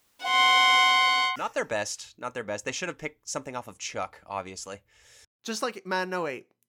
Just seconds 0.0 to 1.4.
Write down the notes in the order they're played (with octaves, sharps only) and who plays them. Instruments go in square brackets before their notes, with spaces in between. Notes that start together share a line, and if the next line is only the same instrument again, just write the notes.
[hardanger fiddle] F#5 C6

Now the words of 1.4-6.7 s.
Not their best, not their best. They should have picked something off of Chuck, obviously. Just like Madden 08.